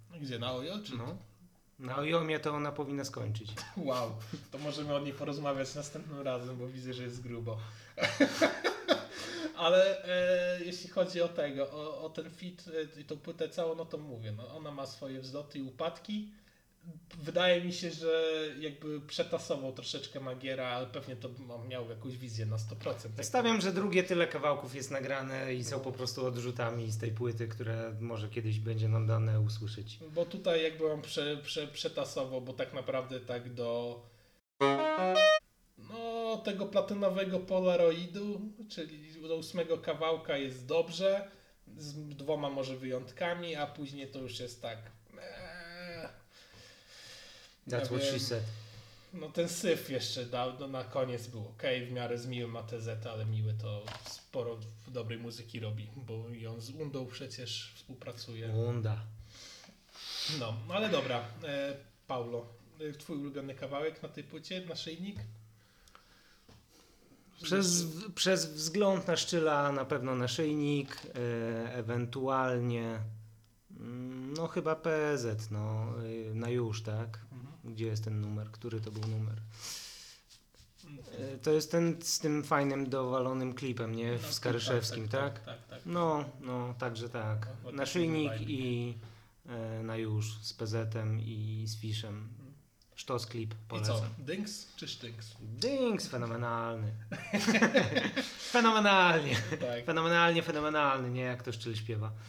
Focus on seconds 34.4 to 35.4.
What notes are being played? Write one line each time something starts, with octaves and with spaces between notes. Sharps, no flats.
C#3
D#4
F#3
D#5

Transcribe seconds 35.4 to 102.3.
no, tego platynowego polaroidu, czyli do ósmego kawałka jest dobrze, z dwoma może wyjątkami, a później to już jest tak. Eee, That's Ja what she wiem. said. no ten syf jeszcze dał, no na koniec był ok, w miarę z miłym ATZ, ale miły to sporo dobrej muzyki robi, bo i on z Undą przecież współpracuje. Unda. No, ale dobra, e, Paulo, y, twój ulubiony kawałek na tej płycie, naszyjnik? Przez, przez wzgląd na szczyla na pewno naszyjnik, e, ewentualnie mm, no chyba PZ, no y, na już, tak? Mhm. Gdzie jest ten numer? Który to był numer? E, To jest ten z tym fajnym dowalonym klipem, nie? W No, Skaryszewskim, tak? Tak, tak. tak. No, no, także tak. No, no, Naszyjnik i e, na już z PZ-em i z Fiszem. Sztos klip, I co? polecam. Dynks czy sztynks? Dings, fenomenalny. fenomenalnie. Tak. Fenomenalnie, fenomenalny, nie jak to szczyl śpiewa.